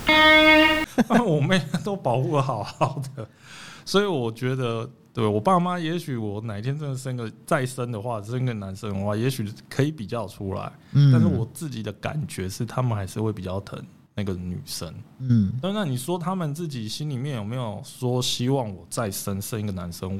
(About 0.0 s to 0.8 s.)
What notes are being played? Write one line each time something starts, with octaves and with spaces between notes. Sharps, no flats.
D#4